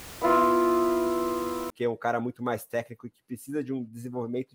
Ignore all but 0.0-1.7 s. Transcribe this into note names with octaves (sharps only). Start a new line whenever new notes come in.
B3 E4 F4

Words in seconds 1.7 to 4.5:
que um cara muito mais técnico e que precisa de um desenvolvimento